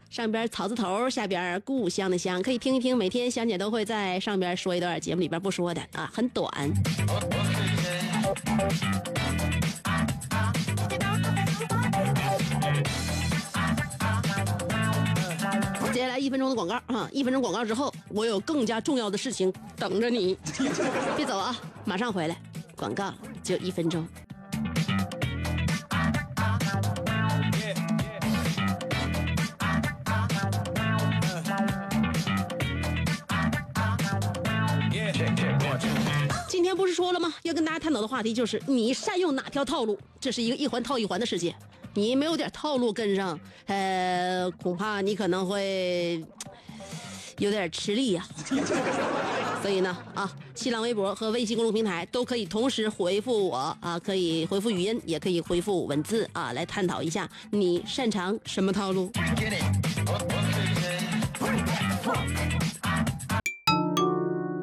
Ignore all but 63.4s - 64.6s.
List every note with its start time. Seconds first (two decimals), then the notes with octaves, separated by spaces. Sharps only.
63.46 D7
63.67 D3 F3 D#4 A5 E6
63.97 F4 F#4 D6